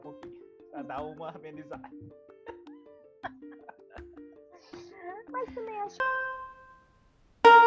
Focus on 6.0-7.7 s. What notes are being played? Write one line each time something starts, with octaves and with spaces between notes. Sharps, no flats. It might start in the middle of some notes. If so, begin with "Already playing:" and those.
Already playing: C5
A#4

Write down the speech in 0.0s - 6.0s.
um pouquinho, pra dar uma amenizada. Mas também acho